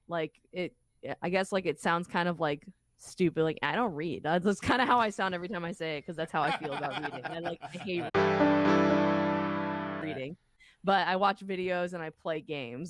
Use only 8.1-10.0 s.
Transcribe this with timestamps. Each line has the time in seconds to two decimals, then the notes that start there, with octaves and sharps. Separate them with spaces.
8.14 G2 E3 G3 E4 G4 A4
8.40 D4
8.65 G2 E3 G3 E4 A4
8.90 D4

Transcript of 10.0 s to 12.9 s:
reading, but I watch videos and I play games.